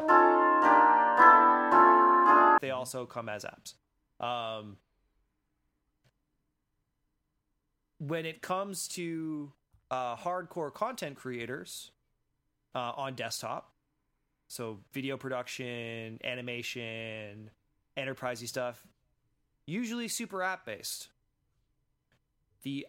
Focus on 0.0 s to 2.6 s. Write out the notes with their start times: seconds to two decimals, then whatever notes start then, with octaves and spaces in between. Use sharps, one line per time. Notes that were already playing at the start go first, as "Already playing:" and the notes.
Already playing: D#4
0.08 C#4 F4 A4
0.62 A#3 D4 G4
1.17 B3 E4 A4
1.71 A3 C#4 F4
2.26 A3 D4 F4 G#4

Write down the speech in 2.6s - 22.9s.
they also come as apps. Um, when it comes to uh, hardcore content creators uh, on desktop, so video production, animation, enterprisey stuff, usually super app based. The